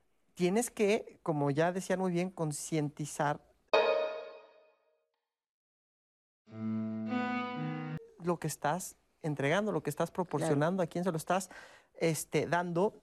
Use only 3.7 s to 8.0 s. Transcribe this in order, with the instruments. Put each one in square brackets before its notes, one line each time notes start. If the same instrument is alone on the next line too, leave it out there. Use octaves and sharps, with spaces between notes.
[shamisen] A#4 C#5 D#5
[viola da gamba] A2
B3
D#3